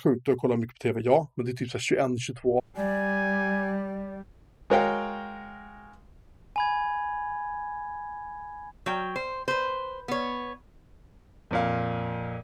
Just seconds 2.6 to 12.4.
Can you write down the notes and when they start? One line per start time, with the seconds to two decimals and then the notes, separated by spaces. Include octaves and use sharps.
2.77 G3 D5 G#5
4.70 G#3 F#4 A#4 C#5 F5 G5
6.56 G#5 B5 G#6
8.86 F#3 G5
9.16 C5
9.48 B4 C5
10.08 B3 C#5
11.51 F2 A#2 F5